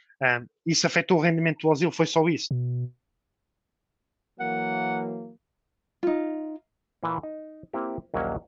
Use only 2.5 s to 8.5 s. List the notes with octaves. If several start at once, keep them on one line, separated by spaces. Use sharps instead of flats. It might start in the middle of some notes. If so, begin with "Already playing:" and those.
B2
E3 F#3 A#3 F#5
D#4 F4
A#2 E3 A#3
D#4
A#3 C4 E4 G4
A#1 D#2 F#3 A#3 C#4 F#5